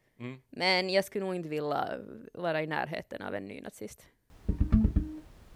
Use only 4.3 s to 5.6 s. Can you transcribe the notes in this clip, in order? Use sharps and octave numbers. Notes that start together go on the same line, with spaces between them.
D#4
D#4
A3
E4
D#4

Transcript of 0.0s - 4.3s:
Mm. Men jag skulle nog inte vilja vara i närheten av en nynazist.